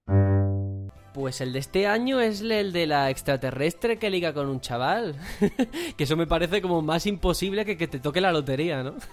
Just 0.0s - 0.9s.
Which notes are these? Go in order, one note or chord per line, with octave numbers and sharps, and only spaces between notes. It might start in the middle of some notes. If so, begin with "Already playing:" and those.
G2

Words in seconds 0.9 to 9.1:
Pues el de este año es el de la extraterrestre que liga con un chaval. que eso me parece como más imposible que que te toque la lotería, ¿no?